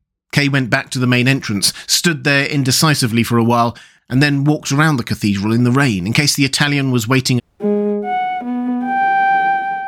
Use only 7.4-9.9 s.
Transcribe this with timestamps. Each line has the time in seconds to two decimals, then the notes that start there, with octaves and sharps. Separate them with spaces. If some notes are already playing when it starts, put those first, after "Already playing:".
7.61 G#3
8.05 F#5
8.44 B3
8.85 G5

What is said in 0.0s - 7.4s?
Kay went back to the main entrance, stood there indecisively for a while, and then walked around the cathedral in the rain in case the Italian was waiting